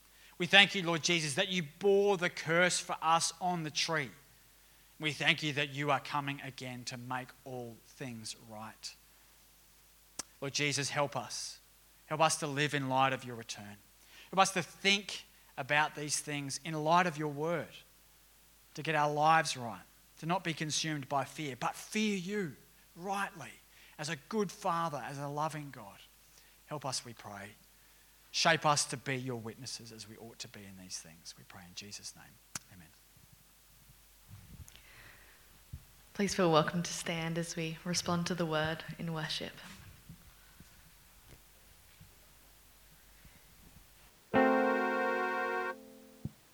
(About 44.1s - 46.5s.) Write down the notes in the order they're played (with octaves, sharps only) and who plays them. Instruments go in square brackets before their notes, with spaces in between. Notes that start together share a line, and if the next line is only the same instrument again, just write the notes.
[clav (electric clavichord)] A3 C4 [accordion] F#4 A#4 C5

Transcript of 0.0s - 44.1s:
We thank you, Lord Jesus, that you bore the curse for us on the tree. We thank you that you are coming again to make all things right. Lord Jesus, help us. Help us to live in light of your return. Help us to think about these things in light of your word, to get our lives right, to not be consumed by fear, but fear you rightly as a good father, as a loving God. Help us, we pray. Shape us to be your witnesses as we ought to be in these things. We pray in Jesus' name. Amen. Please feel welcome to stand as we respond to the word in worship.